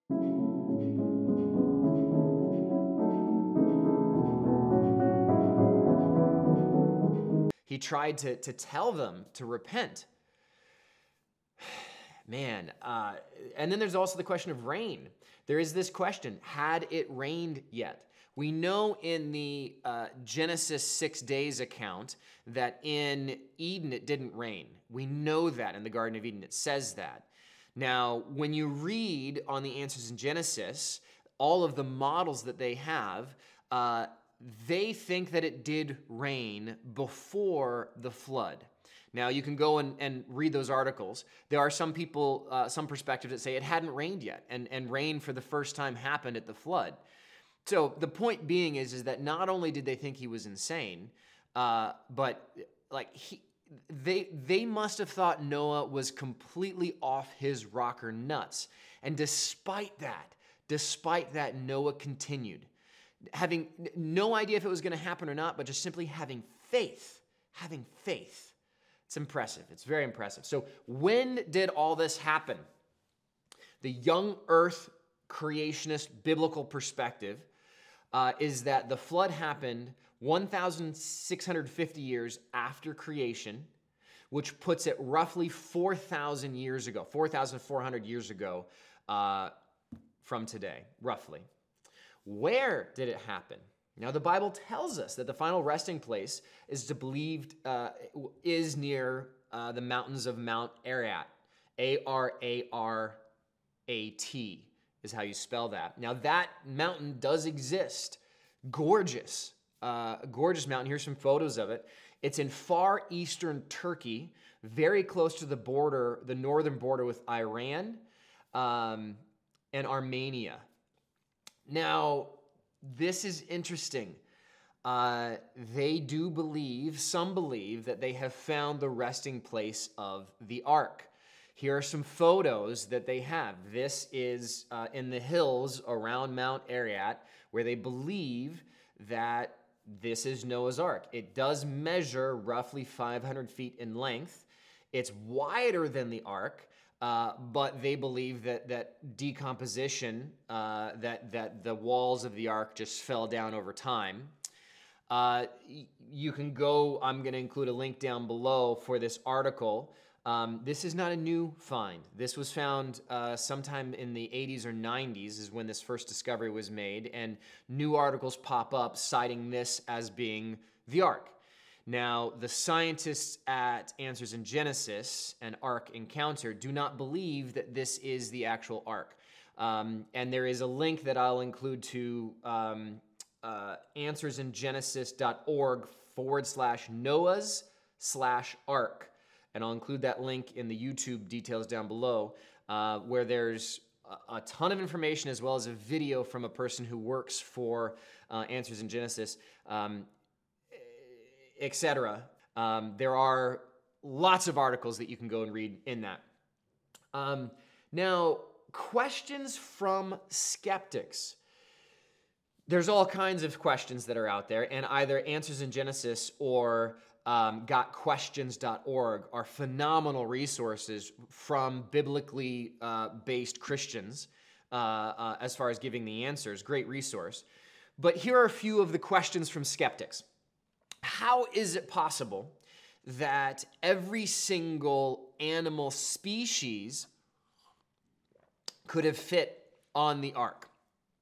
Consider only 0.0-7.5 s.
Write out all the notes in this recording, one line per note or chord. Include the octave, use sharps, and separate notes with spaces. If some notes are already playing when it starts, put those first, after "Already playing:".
C#3 F#3 A3 E4
C#3 F#3 A3 E4
A2 G#3 C#4
A2 G#3 C#4
E2 C#3 G#3
E2 C#3 G#3
D#3 A3 C#4 E4 G#4
D#3 A3 C#4 E4 G#4
F#3 C#4 E4
F#3 C#4 E4
F#3 A3 D#4
F#3 A3 D#4
C#3 E3 A3 D#4 G#4
C#3 E3 A3 D#4 G#4
E2 B2 A3
E2 B2 A3
A2 F#3 C#4 F#4
A2 F#3 C#4 F#4
G#2 F#3 C#4 E4 G#4
G#2 F#3 C#4 E4 G#4
E2 C#3 E3 B3 E4
E2 C#3 E3 B3 E4
D#3 F#3 B3 F#4 A4
D#3 F#3 B3 F#4 A4
D#3 G#3 D#4 G#4
D#3 G#3 D#4 G#4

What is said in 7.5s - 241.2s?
He tried to, to tell them to repent. Man, uh, and then there's also the question of rain. There is this question had it rained yet? We know in the uh, Genesis six days account that in Eden it didn't rain. We know that in the Garden of Eden, it says that. Now, when you read on the answers in Genesis, all of the models that they have, uh, they think that it did rain before the flood. Now, you can go and, and read those articles. There are some people, uh, some perspectives that say it hadn't rained yet, and, and rain for the first time happened at the flood. So the point being is, is that not only did they think he was insane, uh, but like he, they they must have thought Noah was completely off his rocker nuts. And despite that, despite that, Noah continued, having no idea if it was going to happen or not, but just simply having faith, having faith. It's impressive. It's very impressive. So, when did all this happen? The young earth creationist biblical perspective uh, is that the flood happened 1,650 years after creation, which puts it roughly 4,000 years ago, 4,400 years ago uh, from today, roughly. Where did it happen? Now, the Bible tells us that the final resting place is to believed uh, is near uh, the mountains of Mount Ararat, A R A R A T is how you spell that. Now, that mountain does exist. Gorgeous, uh, gorgeous mountain. Here's some photos of it. It's in far eastern Turkey, very close to the border, the northern border with Iran um, and Armenia. Now, this is interesting. Uh, they do believe, some believe, that they have found the resting place of the ark. Here are some photos that they have. This is uh, in the hills around Mount Ararat, where they believe that this is Noah's Ark. It does measure roughly 500 feet in length. It's wider than the Ark, uh, but they believe that that decomposition, uh, that that the walls of the ark just fell down over time. Uh, you can go. I'm going to include a link down below for this article. Um, this is not a new find. This was found uh, sometime in the 80s or 90s, is when this first discovery was made, and new articles pop up citing this as being the ark. Now, the scientists at Answers in Genesis and Ark Encounter do not believe that this is the actual Ark. Um, and there is a link that I'll include to um, uh, answersingenesis.org forward slash Noah's slash Ark. And I'll include that link in the YouTube details down below, uh, where there's a ton of information as well as a video from a person who works for uh, Answers in Genesis. Um, etc. Um, there are lots of articles that you can go and read in that. Um, now, questions from skeptics. There's all kinds of questions that are out there, and either Answers in Genesis or um, gotquestions.org are phenomenal resources from biblically uh, based Christians uh, uh, as far as giving the answers. Great resource. But here are a few of the questions from skeptics how is it possible that every single animal species could have fit on the ark?